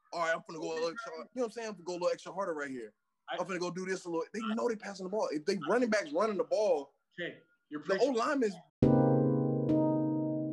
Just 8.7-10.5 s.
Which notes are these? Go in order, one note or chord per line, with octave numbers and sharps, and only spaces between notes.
C#3 A#3 C4 D#4 G4 B4
D#4